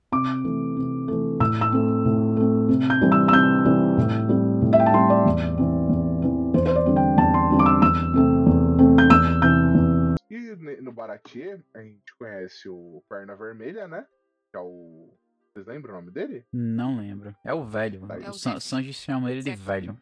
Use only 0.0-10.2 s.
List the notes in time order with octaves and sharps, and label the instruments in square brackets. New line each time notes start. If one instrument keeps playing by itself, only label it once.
[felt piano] C3 D6
E3 A3
C3
E3 A3
A2 E6
E6
A3 C4
A2
A3 C4
C3
G6
E3 G3 C4
E6
E6
C3 G6
E3 G3 C4
A2
G3 C4
A2
E5
G5
A5
G3 C4 C6
D5
E2
E3 C4
E2
E3 C4
E2 C5
C5
D5
D3 G3 C4
G5
E2 A5
C6
D3 G3 C4
D6
E6
E2 E6
C3 A3 C4
E2
C3 A3 C4
G6
E2 E6
C3 E3 G6
E2